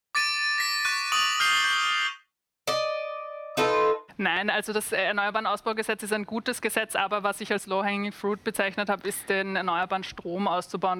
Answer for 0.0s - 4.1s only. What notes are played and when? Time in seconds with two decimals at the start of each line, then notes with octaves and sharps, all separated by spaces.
0.15 D6 A6 D7 D#7
0.58 A#6 B6
0.85 C#6 F#6 D#7
1.12 C#6 D#6 D7 F7 F#7
1.40 F6 G6 C7 F7 G7
1.64 G6
2.67 D5 D#5
3.57 D#4 F4 A4 B4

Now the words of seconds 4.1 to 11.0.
Nein, also das Erneuerbaren Ausbaugesetz ist ein gutes Gesetz, aber was ich als Low-Hanging Fruit bezeichnet habe, ist den erneuerbaren Strom auszubauen.